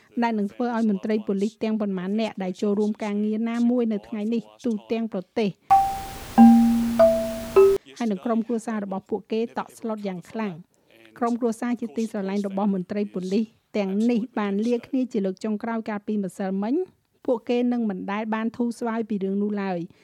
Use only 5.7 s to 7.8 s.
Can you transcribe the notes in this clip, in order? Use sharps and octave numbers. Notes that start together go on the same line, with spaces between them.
G5
A#3
E5
G4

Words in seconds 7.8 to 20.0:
ហើយនឹងក្រុមគ្រួសាររបស់ពួកគេតក់ស្លុតយ៉ាងខ្លាំងក្រុមគ្រួសារជាទីស្រឡាញ់របស់មន្ត្រីប៉ូលីសទាំងនេះបានលាគ្នាជាលើកចុងក្រោយកាលពីម្សិលមិញពួកគេនឹងមិនដែលបានធូរស្បើយពីរឿងនោះឡើយ